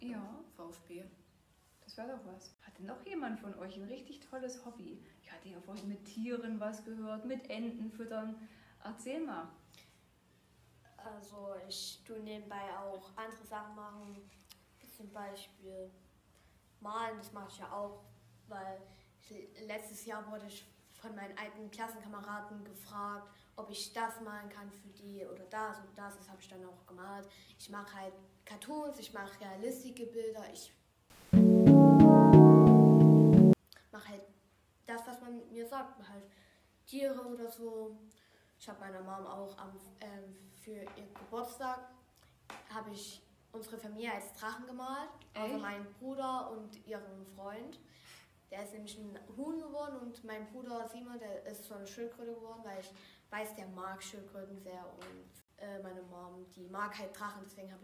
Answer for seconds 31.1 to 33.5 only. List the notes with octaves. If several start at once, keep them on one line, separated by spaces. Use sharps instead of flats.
F#3 A3
D#3 C#4
A3 D#4
D#3 F#4
A3
D#3
F#3 A3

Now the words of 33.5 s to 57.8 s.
mache halt das, was man mir sagt, halt Tiere oder so. Ich habe meiner Mom auch am, ähm, für ihr Geburtstag habe ich unsere Familie als Drachen gemalt. Also Echt? meinen Bruder und ihren Freund. Der ist nämlich ein Huhn geworden und mein Bruder Simon, der ist so eine Schildkröte geworden, weil ich weiß, der mag Schildkröten sehr und äh, meine Mom, die mag halt Drachen, deswegen habe